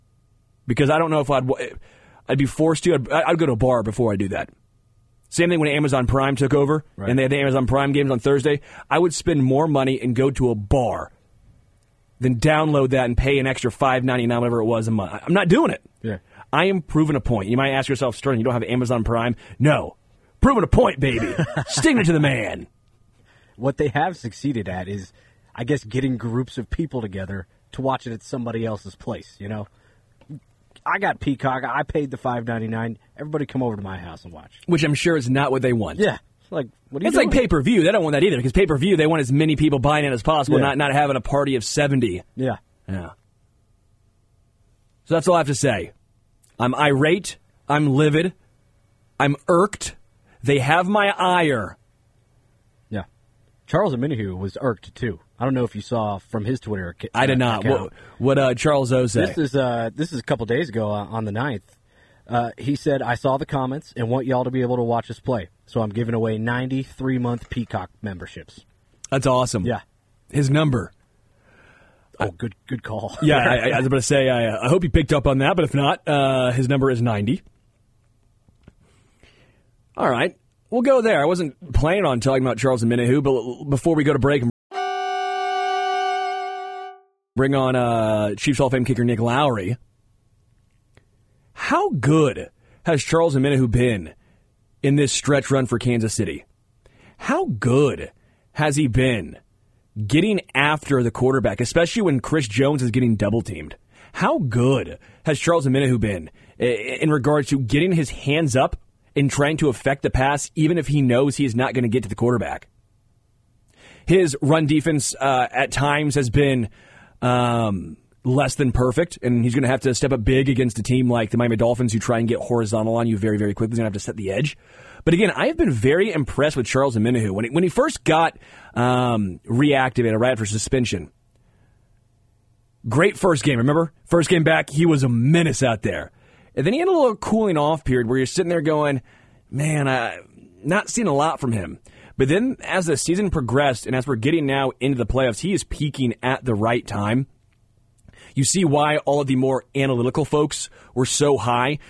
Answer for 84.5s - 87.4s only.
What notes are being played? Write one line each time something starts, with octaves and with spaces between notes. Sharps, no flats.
G4 F#5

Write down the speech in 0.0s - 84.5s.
because I don't know if I'd I'd be forced to. I'd, I'd go to a bar before I do that. Same thing when Amazon Prime took over right. and they had the Amazon Prime games on Thursday. I would spend more money and go to a bar than download that and pay an extra five ninety nine, whatever it was a month. I'm not doing it. Yeah. I am proving a point. You might ask yourself, Sterling, you don't have Amazon Prime? No. Proving a point, baby. Sticking it to the man. What they have succeeded at is, I guess, getting groups of people together to watch it at somebody else's place, you know? I got Peacock. I paid the five ninety nine. Everybody come over to my house and watch. Which I'm sure is not what they want. Yeah. Like what It's doing? like pay per view. They don't want that either because pay per view they want as many people buying it as possible, yeah. not not having a party of seventy. Yeah. Yeah. So that's all I have to say. I'm irate. I'm livid. I'm irked. They have my ire. Yeah. Charles Omenihu was irked too. I don't know if you saw from his Twitter. I did not. Account. What, what uh, Charles O say? This is uh, this is a couple days ago uh, on the 9th. Uh, he said, "I saw the comments and want y'all to be able to watch us play. So I'm giving away 93 month Peacock memberships. That's awesome. Yeah. His number. Oh, good, good call. yeah, I, I, was about to say. I, I, hope he picked up on that, but if not, uh, his number is 90. All right, we'll go there. I wasn't planning on talking about Charles Omenihu, but before we go to break and